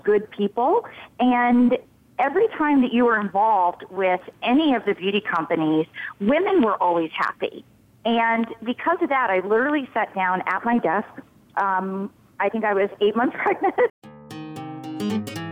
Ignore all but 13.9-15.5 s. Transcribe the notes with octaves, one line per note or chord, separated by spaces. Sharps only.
D2
D#3
C3
D#3
G#3
G#2 G3 A3
C#4 D#4
E3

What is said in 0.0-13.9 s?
good people. And every time that you were involved with any of the beauty companies, women were always happy. And because of that, I literally sat down at my desk. Um, I think I was eight months pregnant,